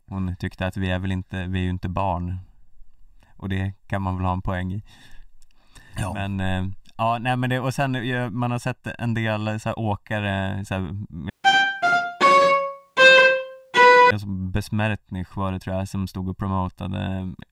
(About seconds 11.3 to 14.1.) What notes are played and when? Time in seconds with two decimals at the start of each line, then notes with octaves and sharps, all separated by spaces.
11.45 G5
11.83 F5
12.21 C#5
12.98 C5
13.75 B4